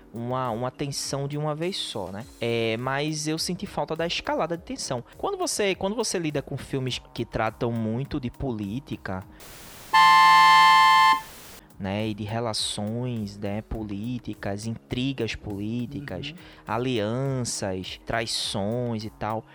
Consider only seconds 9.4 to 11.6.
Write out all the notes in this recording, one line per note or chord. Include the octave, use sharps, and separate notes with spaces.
A5 C6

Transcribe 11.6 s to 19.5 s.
né, e de relações, né, políticas, intrigas políticas, alianças, traições e tal.